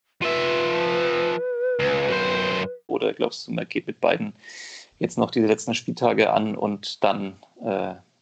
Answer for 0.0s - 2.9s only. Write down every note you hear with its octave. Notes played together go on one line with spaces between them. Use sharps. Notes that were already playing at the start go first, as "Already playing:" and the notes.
F3 B4 E5
C#2
F#2 C5